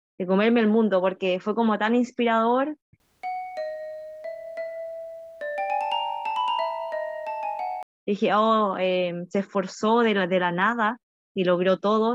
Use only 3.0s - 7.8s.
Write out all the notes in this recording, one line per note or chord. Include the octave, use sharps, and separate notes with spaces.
F#5
D#5
E5
E5
D5
G5
G#5
A5
A#5
A5
B5
A#5
E5
D#5
A5
G#5
F#5